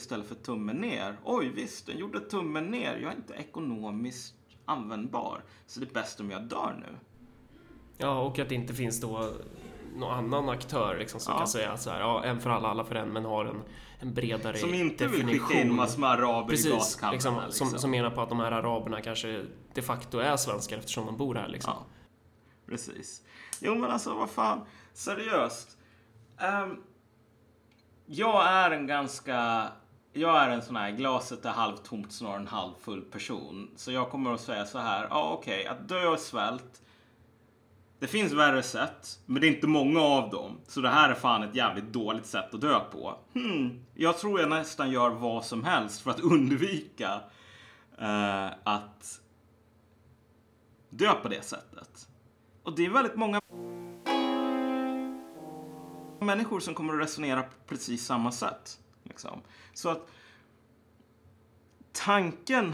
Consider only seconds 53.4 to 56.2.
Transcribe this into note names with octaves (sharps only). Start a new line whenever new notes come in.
A#2 F3
C4 E4 G#4 C#5
F2 D#3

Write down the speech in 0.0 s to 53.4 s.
istället för tummen ner. Oj visst, den gjorde tummen ner. Jag är inte ekonomiskt användbar. Så det är bäst om jag dör nu. Ja, och att det inte finns då någon annan aktör liksom, som Ja. kan säga så här, ja, en för alla, alla för en, men har en, en bredare Som inte vill definition. skicka in massor med araber i Precis, gaskamrarna. liksom, Liksom, Som, som menar på att de här araberna kanske de facto är svenskar eftersom de bor här. Liksom. Ja, precis. Jo men alltså vad fan, seriöst. Ehm, jag är en ganska... Jag är en sån här glaset är halvtomt snarare än halvfull person. Så jag kommer att säga så här, ja okej, att dö av svält. Det finns värre sätt, men det är inte många av dem. Så det här är fan ett jävligt dåligt sätt att dö på. Hmm, jag tror jag nästan gör vad som helst för att undvika eh, att dö på det sättet. Och det är väldigt många